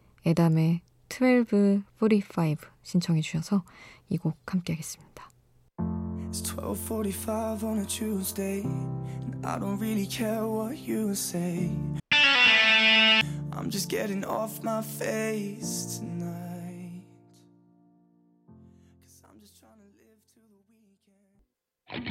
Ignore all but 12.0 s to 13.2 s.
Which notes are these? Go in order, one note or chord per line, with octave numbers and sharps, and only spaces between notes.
D4
C#4
B3
A3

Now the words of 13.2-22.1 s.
I'm just getting off my face tonight. Cause I'm just trying to live to the weekend.